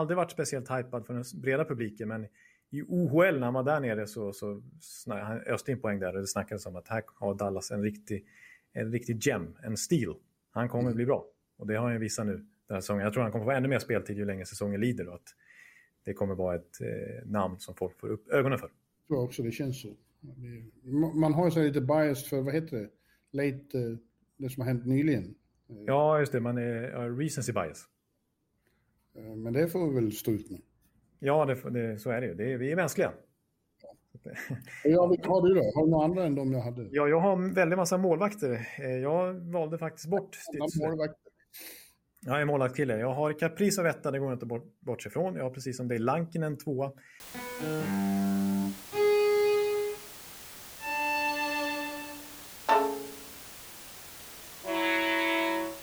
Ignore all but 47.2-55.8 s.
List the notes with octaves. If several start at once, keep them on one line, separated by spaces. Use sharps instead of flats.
B3
D#3
G2
G#4
D4 A5
C#3 A3 A4
F#3 E4